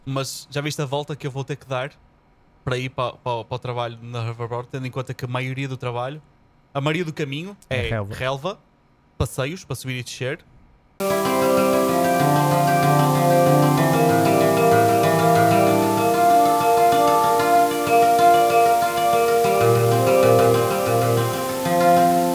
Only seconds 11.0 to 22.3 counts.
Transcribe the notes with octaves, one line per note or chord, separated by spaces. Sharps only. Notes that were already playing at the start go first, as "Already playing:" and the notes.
Already playing: G3
E4
C4
G3
G3
E4
F3
G4
D3
C4
F3
G4
D3
C4
F3
G4
D3
C4
E3
A#3
A2
G3
E3
A#3
A2
G3
E3
A#3
A2
G3
D4
A4
A#3
F4
D4
A4
A#3
F4
D4
A4
A#3
F4
F4
D5
A#3
A#4
F4
D5
A#3
A#4
F4
D5
A#3
A#4
G3
A#2
A#2
C4
G3
A#2
A#2
C4
G3
A#2
A#2
C4
C4
A4
F3
F4
C4
A4